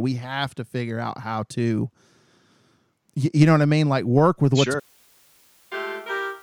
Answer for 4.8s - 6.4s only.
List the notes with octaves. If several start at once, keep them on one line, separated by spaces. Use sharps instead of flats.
G#3 A3 F4 G4 A4
E4 G4 A#4